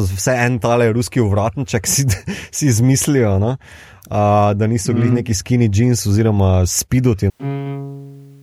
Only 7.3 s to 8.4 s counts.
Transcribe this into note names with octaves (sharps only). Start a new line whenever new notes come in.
C#3